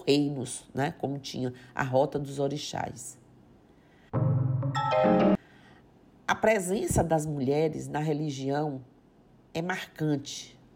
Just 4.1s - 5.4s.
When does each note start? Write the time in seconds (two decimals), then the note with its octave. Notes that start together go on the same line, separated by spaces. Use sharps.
4.14 A2 C3 D#3
4.62 C#3
4.75 G#5 A5 E6 A#6
4.91 C5 D#5 G5
5.03 F#3 A3 D#4 G#4
5.20 G3 D#4 F4 D5 D#5 F5